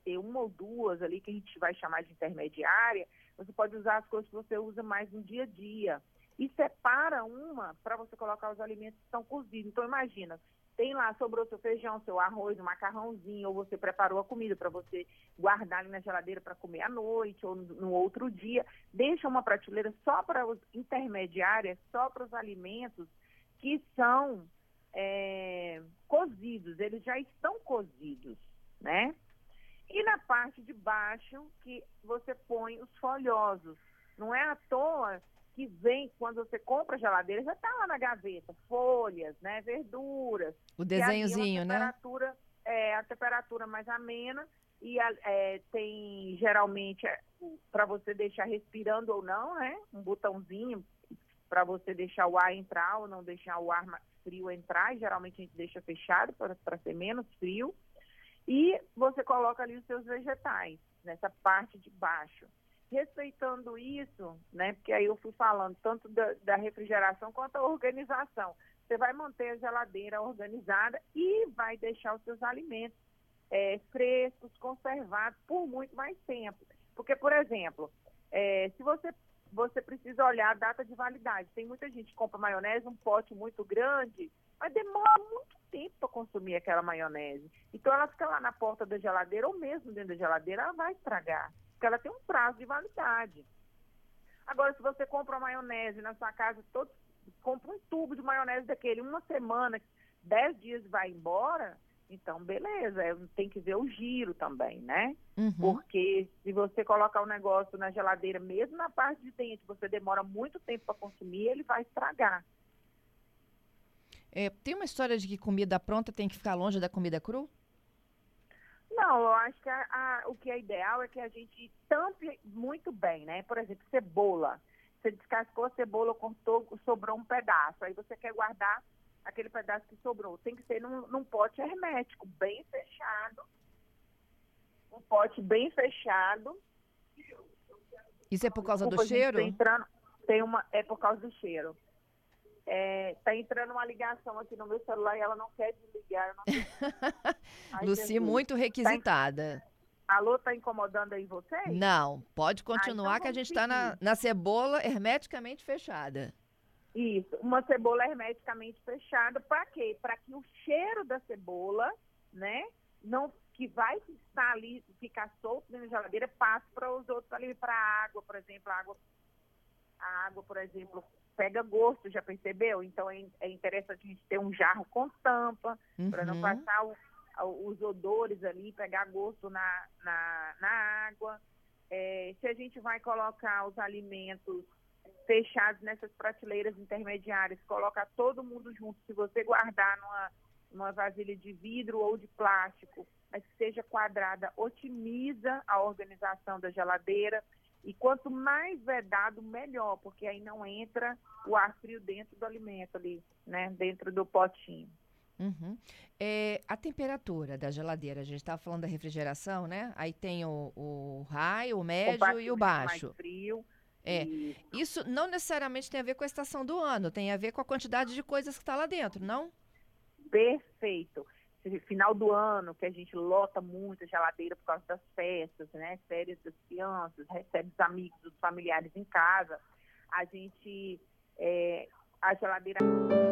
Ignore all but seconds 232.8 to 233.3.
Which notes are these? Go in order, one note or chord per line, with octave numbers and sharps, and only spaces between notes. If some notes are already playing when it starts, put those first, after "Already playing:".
Already playing: C#2 C#3 G3 A4
A2 G3 D5